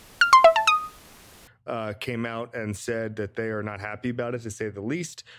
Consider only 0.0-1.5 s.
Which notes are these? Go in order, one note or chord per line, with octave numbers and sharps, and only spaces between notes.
F6
C6
E5
A5
D#6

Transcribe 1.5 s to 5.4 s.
uh, came out and said that they are not happy about it, to say the least.